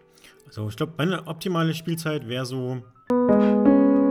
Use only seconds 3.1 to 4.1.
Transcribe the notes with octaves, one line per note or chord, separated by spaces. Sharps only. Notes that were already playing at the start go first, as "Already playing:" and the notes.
Already playing: B3
G#3
C#4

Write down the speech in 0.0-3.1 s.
Also ich glaube, meine optimale Spielzeit wäre so